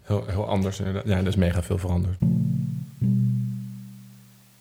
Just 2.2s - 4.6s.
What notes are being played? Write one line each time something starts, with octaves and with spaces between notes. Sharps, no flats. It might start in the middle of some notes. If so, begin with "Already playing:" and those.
A#2 C#3 F3 A3
B2 G3